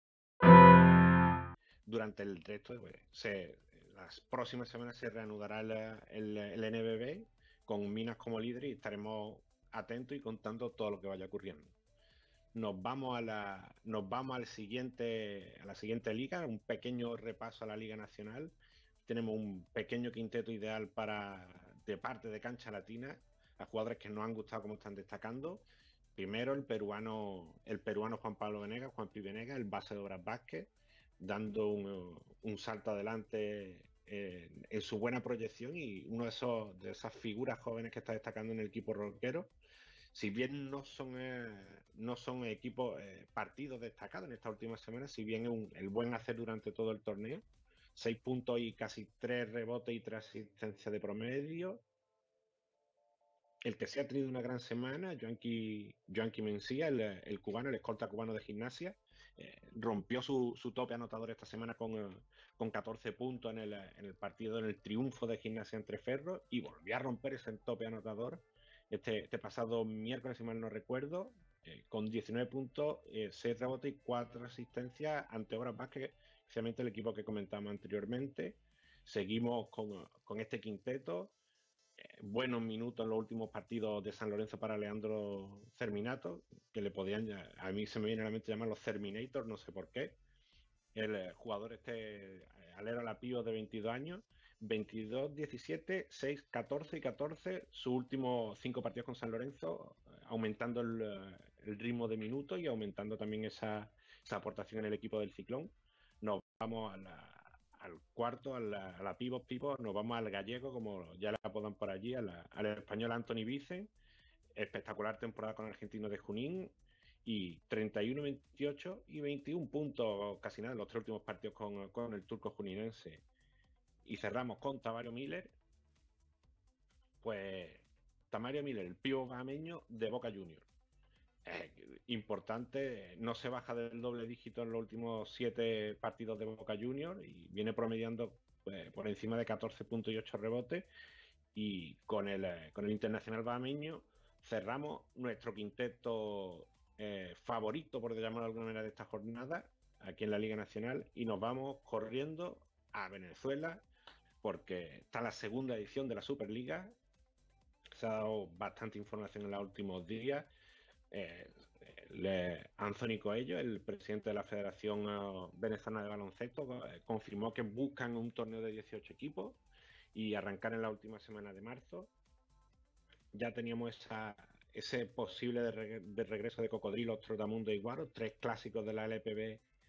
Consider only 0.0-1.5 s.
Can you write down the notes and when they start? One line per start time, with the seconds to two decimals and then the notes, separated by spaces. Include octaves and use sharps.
0.42 F2 C3 F3 B4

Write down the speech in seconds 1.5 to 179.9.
durante el resto. Pues, se, las próximas semanas se reanudará el, el, el NBB con Minas como líder y estaremos atento y contando todo lo que vaya ocurriendo. Nos vamos a la, nos vamos al siguiente, a la siguiente liga, un pequeño repaso a la Liga Nacional. Tenemos un pequeño quinteto ideal para de parte de cancha latina, a jugadores que nos han gustado como están destacando. Primero el peruano, el peruano Juan Pablo Venegas, Juan Venegas, el base de Obras Vázquez, dando un, salto adelante en, su buena proyección y uno de esos de esas figuras jóvenes que está destacando en el equipo roquero si bien no son, eh, no son equipos, eh, partidos destacados en estas últimas semanas, si bien un, el buen hacer durante todo el torneo, seis puntos y casi tres rebotes y tres asistencias de promedio. El que se ha tenido una gran semana, Joanqui, Mencía, el, cubano, el escolta cubano de gimnasia, eh, rompió su, tope anotador esta semana con, con 14 puntos en el, en el, partido, en el triunfo de gimnasia entre Ferro y volvió a romper ese tope anotador este, este, pasado miércoles, si mal no recuerdo, eh, con 19 puntos, 6 eh, rebotes y 4 asistencias ante Obras Vázquez, especialmente el equipo que comentábamos anteriormente. Seguimos con, este quinteto. Eh, buenos minutos en los últimos partidos de San Lorenzo para Leandro Cerminato, que le podían, a mí se me viene a la mente llamar los Terminators, no sé por qué. El jugador este alero la pío de 22 años 22, 17, 6, 14 y 14, sus últimos cinco partidos con San Lorenzo, aumentando el, ritmo de minutos y aumentando también esa, aportación en el equipo del Ciclón. Nos vamos al cuarto, a la, a pivot, nos vamos al gallego, como ya la apodan por allí, al español Anthony Vicen, espectacular temporada con argentino de Junín, y 31, 28 y 21 puntos, casi nada, en los tres últimos partidos con, con el turco juninense. Y cerramos con Tamario Miller. Pues Tamario Miller, el pío gameño de Boca Junior. Importante, no se baja del doble dígito en los últimos siete partidos de Boca Junior y viene promediando pues, por encima de 14 puntos y 8 rebotes. Y con el, eh, con el Internacional Bahameño cerramos nuestro quinteto eh, favorito, por llamarlo de alguna manera, de esta jornada aquí en la Liga Nacional y nos vamos corriendo a Venezuela porque está la segunda edición de la Superliga. Se ha dado bastante información en los últimos días. Eh, Anthony Coello, el presidente de la Federación Venezolana de Baloncesto, eh, confirmó que buscan un torneo de 18 equipos y arrancar en la última semana de marzo. Ya teníamos ese posible de, regreso de Cocodrilo, Trotamundo y Guaro, tres clásicos de la LPB